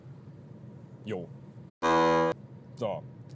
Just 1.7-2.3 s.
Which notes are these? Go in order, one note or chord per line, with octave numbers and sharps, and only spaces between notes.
E2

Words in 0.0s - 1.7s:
Jo.